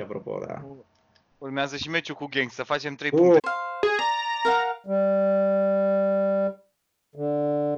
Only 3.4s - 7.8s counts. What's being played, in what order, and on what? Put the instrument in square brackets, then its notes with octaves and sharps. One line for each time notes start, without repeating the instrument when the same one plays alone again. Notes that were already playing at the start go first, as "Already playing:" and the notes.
[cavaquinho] C5 F5
[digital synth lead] G#4
[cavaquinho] D5 [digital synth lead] A#5
[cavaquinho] A#4 F5 F#5
[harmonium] G3
D3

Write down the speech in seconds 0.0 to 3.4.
apropo, da. Urmează și meciul cu Gang, să facem 3 puncte